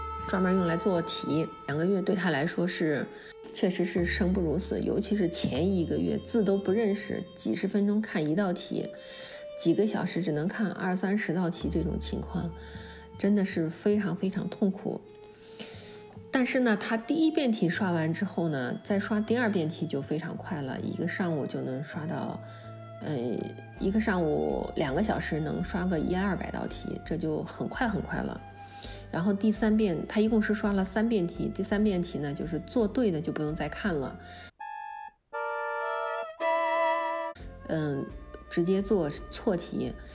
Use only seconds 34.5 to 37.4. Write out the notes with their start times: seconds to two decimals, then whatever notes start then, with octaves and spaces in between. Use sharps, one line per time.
34.60 G#5 A5
35.33 A#4 D5 A5
35.81 E5
36.40 E4 D5 E5 B5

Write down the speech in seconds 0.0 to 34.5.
专门用来做题。两个月对他来说是，确实是生不如死，尤其是前一个月字都不认识，几十分钟看一道题。几个小时只能看二三十道题，这种情况真的是非常非常痛苦。但是呢，他第一遍题刷完之后呢，再刷第二遍题就非常快了，一个上午就能刷到，呃，一个上午两个小时能刷个一二百道题，这就很快很快了。然后第三遍，他一共是刷了三遍题，第三遍题呢，就是做对的就不用再看了，